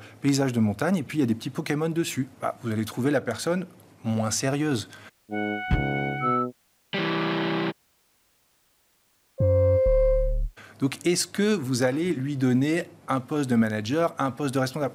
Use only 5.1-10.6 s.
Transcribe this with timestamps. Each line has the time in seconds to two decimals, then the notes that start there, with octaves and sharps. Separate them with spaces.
5.31 G#2 F#5
5.71 C#2 C#3 D#4
6.22 B2 E6
6.94 E3 G3
9.40 F#2 C5
9.86 D1